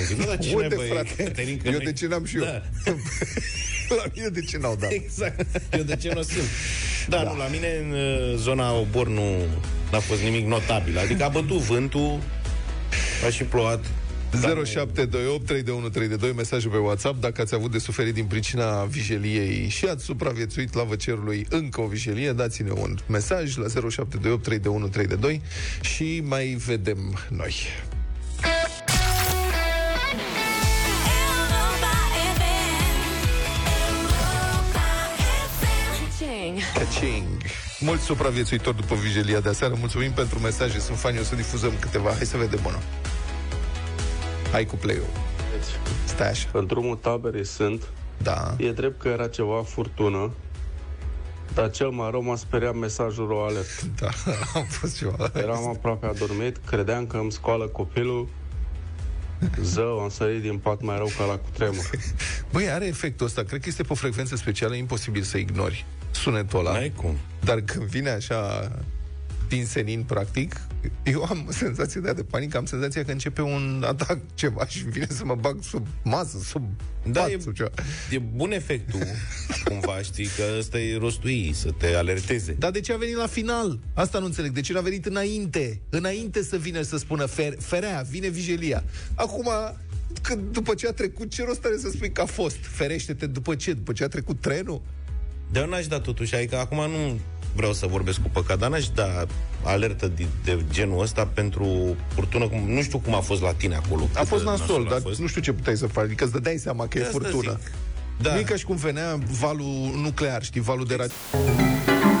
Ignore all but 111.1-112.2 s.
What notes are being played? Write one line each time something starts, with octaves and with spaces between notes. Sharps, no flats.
F2 C#3
G1 B2 D7
D3 G3 C4 E5 B6
C#4 F4 G4 B4 D5 E5
G3 G#3 C#4 D4 E4 F4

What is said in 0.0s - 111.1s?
Zic, "Bă, dar ce Unde, naiba e, frate? Cătălin, că Eu noi- de ce n-am și eu? Da. La mine de ce n-au dat? Exact. Eu de ce nu o simt? Da, da, nu, la mine în uh, zona Obor nu a fost nimic notabil. Adică a bătut vântul, a și plouat. 0728 3132 mesajul pe WhatsApp dacă ați avut de suferit din pricina vigiliei și ați supraviețuit la văcerului încă o vigilie, dați-ne un mesaj la 0728 3132 și mai vedem noi. Europa FM. Europa FM. Caching! Mulți supraviețuitori după vigilia de aseară, mulțumim pentru mesaje, sunt fani, o să difuzăm câteva. Hai să vedem unul. Hai cu play-ul. Stai așa. În drumul taberei sunt. Da. E drept că era ceva furtună, dar cel mai rău m-a speriat mesajul ro alert. Da, am fost ceva. Eram aproape adormit, credeam că îmi scoală copilul. Zău, am sărit din pat mai rău ca la cutremur. Băi, are efectul ăsta. Cred că este pe o frecvență specială, e imposibil să ignori sunetul ăla. N-ai cum. Dar când vine așa din senin, practic, eu am senzația de, de panică, am senzația că începe un atac ceva și îmi vine să mă bag sub masă, sub Da, pat, e, sub ceva. e bun efectul, cumva, știi, că ăsta e rostul ei, să te alerteze. Dar de ce a venit la final? Asta nu înțeleg. De ce n-a venit înainte? Înainte să vină să spună fer, ferea, vine vijelia. Acum, când, după ce a trecut, ce rost are să spui că a fost? Ferește-te după ce? După ce a trecut trenul? Dar eu n-aș da totuși, adică acum nu vreau să vorbesc cu păcat, dar n-aș da alertă de, de genul ăsta pentru furtună. Cum, nu știu cum a fost la tine acolo. A cât fost de nasol, a dar fost. nu știu ce puteai să faci. Adică îți dădeai seama că e De asta furtună. zic. Da. Da. Nu e ca și cum venea valul nuclear, știi, valul de Exact.